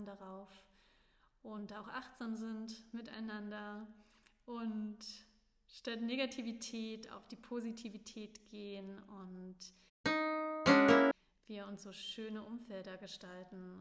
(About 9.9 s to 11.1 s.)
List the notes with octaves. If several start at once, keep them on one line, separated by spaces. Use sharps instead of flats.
D#4
G#3 C#4 D4 F#4
A#3 E4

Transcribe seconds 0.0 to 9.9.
darauf und auch achtsam sind miteinander und statt Negativität auf die Positivität gehen und